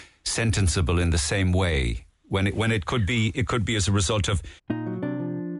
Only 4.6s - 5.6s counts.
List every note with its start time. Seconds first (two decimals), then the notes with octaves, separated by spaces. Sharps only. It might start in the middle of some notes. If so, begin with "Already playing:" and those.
4.70 A#2 D#4
4.87 F#3
5.03 C3 D4
5.20 F3